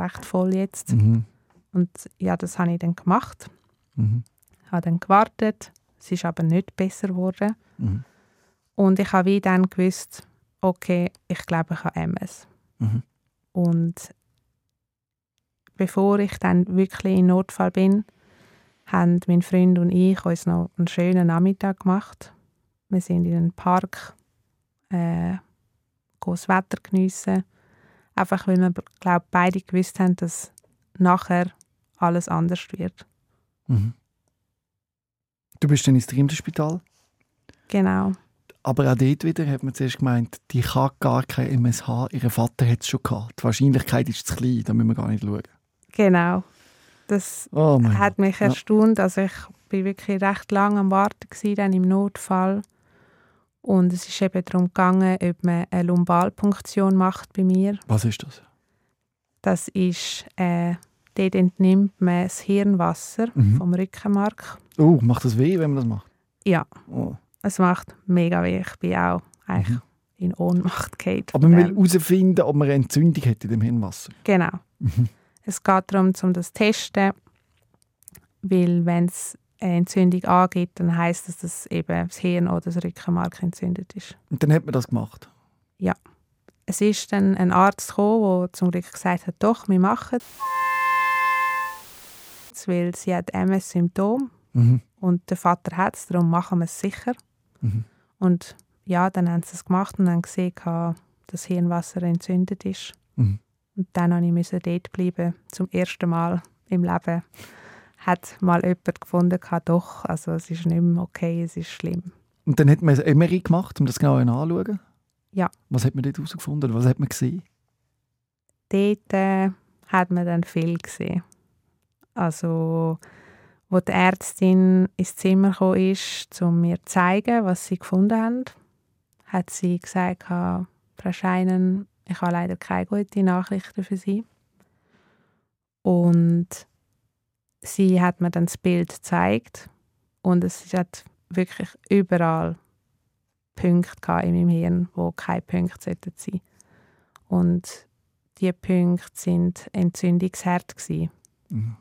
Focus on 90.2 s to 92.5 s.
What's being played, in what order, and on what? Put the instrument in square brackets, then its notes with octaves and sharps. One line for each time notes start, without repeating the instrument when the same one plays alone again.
[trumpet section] C5 A5 C6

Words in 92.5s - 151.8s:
es, weil sie hat MS-Symptom Mhm. und der Vater hat es, darum machen wir es sicher. Mhm. Und ja, dann haben sie es gemacht und haben gesehen, dass das Hirnwasser entzündet ist. Mhm. Und dann musste ich dort bleiben, zum ersten Mal im Leben. Hat mal jemand gefunden, gehabt, doch, also es ist nicht mehr okay, es ist schlimm. Und dann hat man ein MRI gemacht, um das genauer anzuschauen. Ja. Was hat man dort herausgefunden? Was hat man gesehen? Dort äh, hat man dann viel gesehen. Also, wo die Ärztin ins Zimmer gekommen ist, um mir zu zeigen, was sie gefunden haben, hat sie gesagt, «Frau Scheinen, ich habe leider keine guten Nachrichten für Sie. Und sie hat mir dann das Bild gezeigt und es hat wirklich überall Punkte in meinem Hirn, wo keine Punkte sollten sein. Und die Punkte sind Entzündungsherd Mhm.